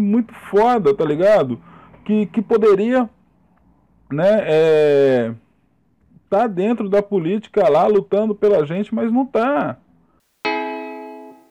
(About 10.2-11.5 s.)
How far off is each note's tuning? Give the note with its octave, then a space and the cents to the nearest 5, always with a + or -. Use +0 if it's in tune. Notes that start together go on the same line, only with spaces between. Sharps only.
C4 +0 E4 -15 G#4 +35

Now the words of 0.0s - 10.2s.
muito foda, tá ligado? Que, que poderia, né, é, tá dentro da política lá lutando pela gente, mas não tá,